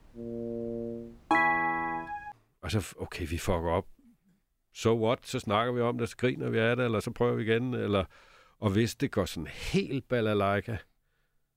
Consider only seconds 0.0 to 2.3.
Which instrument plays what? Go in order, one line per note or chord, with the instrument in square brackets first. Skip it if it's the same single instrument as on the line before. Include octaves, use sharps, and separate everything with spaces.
[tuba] A#2
[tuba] E2 [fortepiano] E4 [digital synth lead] G#5 [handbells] C#6 B6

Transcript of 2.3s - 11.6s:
og så, okay, vi fucker op. So what? Så snakker vi om det, så griner vi af det, eller så prøver vi igen, eller... Og hvis det går sådan helt balalaika,